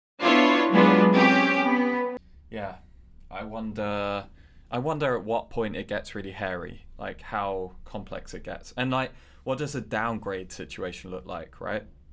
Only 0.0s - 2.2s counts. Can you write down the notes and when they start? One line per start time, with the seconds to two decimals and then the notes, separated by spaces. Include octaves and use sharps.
0.22 B3 D4 E4 F4 C#5
0.72 F#3 G#3 B3 D4 F4 B4
1.12 C4 C#4 G4
1.62 B3